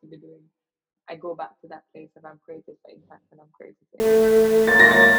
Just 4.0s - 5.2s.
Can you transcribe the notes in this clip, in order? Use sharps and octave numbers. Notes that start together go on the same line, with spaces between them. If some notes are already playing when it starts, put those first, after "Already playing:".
Already playing: A3
A#3 A6
A#6
A6